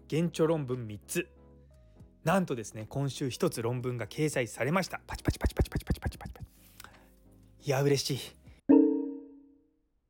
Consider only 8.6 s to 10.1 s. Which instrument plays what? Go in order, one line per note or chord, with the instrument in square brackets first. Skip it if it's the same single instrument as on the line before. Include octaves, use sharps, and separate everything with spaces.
[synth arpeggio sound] C#4 D#4 A4 A#4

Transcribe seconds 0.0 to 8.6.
現著論文3つ。なんとですね今週1つ論文が掲載されました。パチパチパチパチパチパチパチパチ。パチいや嬉しい。